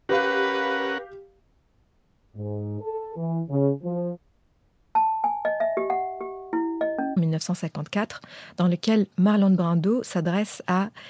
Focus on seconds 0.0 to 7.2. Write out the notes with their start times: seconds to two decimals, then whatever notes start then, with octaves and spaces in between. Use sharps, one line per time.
0.09 C#4 G4 A#4 B4 F5 F#5
2.36 G#2
2.81 A4
3.16 E3
3.49 C#3
3.83 F3
4.95 A5
5.24 G#5
5.45 D#5
5.60 E5
5.77 G4
5.90 F#5
6.21 G4
6.53 E4
6.81 D#5
6.98 C#4